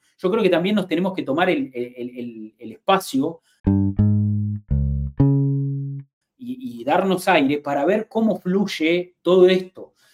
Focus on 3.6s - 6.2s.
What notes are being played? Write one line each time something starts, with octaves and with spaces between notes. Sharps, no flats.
G2
G#2
C#2
C#3